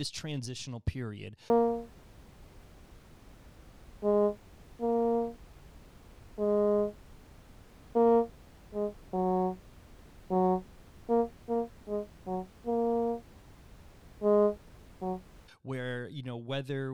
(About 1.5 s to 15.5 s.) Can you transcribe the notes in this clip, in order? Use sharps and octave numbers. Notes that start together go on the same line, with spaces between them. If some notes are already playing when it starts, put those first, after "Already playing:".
Already playing: A#3
G#3
A#3
G#3
A#3
G#3
F#3
F#3
A#3
A#3
G#3
F#3
A#3
G#3
F#3